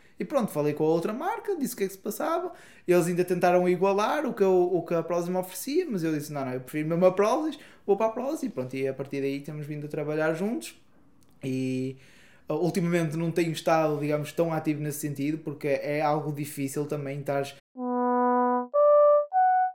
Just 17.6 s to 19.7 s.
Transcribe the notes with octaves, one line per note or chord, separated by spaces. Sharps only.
B3
D5
F#5